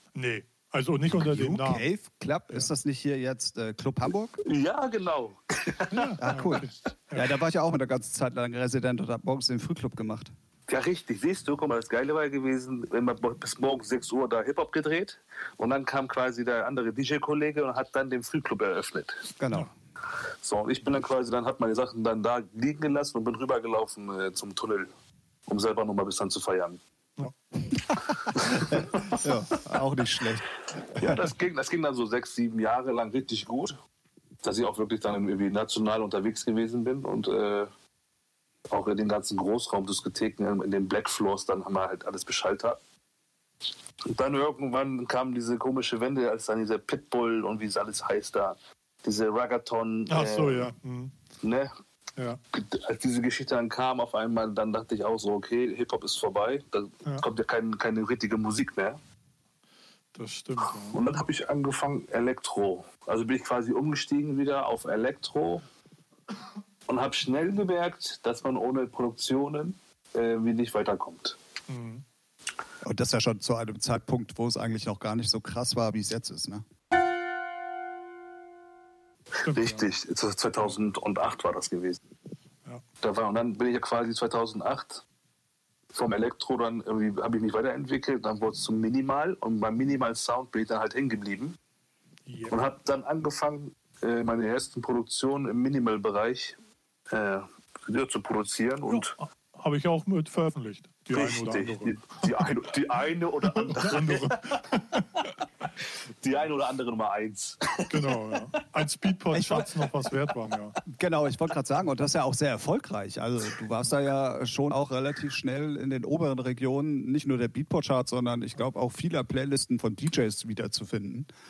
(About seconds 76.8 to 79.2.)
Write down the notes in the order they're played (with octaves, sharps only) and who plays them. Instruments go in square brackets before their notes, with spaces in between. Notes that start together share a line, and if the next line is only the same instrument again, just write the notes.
[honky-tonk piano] F4 F#5 A6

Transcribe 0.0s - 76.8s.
Nee, also nicht unter dem New Namen. Cave Club, ist das nicht hier jetzt äh, Club Hamburg? Ja, genau. Ah, cool. Ja, da war ich ja auch mit der ganzen Zeit lang Resident und habe morgens den Frühclub gemacht. Ja, richtig. Siehst du, guck mal, das Geile war gewesen, wenn man bis morgens 6 Uhr da Hip-Hop gedreht und dann kam quasi der andere DJ-Kollege und hat dann den Frühclub eröffnet. Genau. So, und ich bin dann quasi, dann hat meine Sachen dann da liegen gelassen und bin rübergelaufen äh, zum Tunnel, um selber noch mal ein bisschen zu feiern. Ja, auch nicht schlecht. Ja, das ging, das ging dann so sechs, sieben Jahre lang richtig gut, dass ich auch wirklich dann irgendwie national unterwegs gewesen bin und äh, auch in den ganzen Großraumdiskotheken, in den Black Floors, dann haben wir halt alles beschallt. Und dann irgendwann kam diese komische Wende, als dann dieser Pitbull und wie es alles heißt da, diese Ragaton, Ach so, äh, ja. Hm. ne, ja. als diese Geschichte dann kam auf einmal, dann dachte ich auch so, okay, Hip-Hop ist vorbei, da Ja. kommt ja kein, keine richtige Musik mehr. Das stimmt. Ja. Und dann habe ich angefangen Elektro. Also bin ich quasi umgestiegen wieder auf Elektro und habe schnell gemerkt, dass man ohne Produktionen äh, nicht weiterkommt. Mhm. Und das ist ja schon zu einem Zeitpunkt, wo es eigentlich noch gar nicht so krass war, wie es jetzt ist, ne?